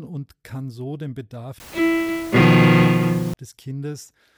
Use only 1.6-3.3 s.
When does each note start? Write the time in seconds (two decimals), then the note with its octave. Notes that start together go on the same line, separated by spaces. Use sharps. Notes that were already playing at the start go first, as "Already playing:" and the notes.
1.74 E4
2.32 B2 D#3 F3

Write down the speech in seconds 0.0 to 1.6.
und kann so den Bedarf